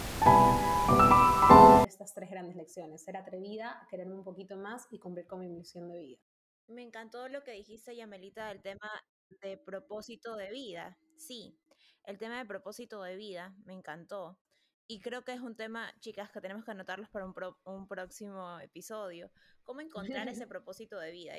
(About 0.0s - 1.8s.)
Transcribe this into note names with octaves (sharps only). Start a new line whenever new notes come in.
A5
C2 B2 B3 G#5 B5
C2 B2 B3 D6
E6
B5 D6
B5
E2 C3 G#3 B3 A5 C6